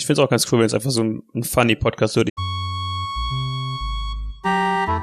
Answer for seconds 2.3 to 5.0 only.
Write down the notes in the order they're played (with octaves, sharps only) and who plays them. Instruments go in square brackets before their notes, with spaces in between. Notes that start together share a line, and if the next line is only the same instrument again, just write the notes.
[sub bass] F#2 [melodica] C#6
[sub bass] A#1
C3
G#1
[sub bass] F#3 [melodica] G4 A#5
[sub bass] F2 [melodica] A3 E4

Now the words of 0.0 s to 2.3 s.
Ich finde es auch ganz cool, wenn es einfach so ein, ein funny Podcast wird.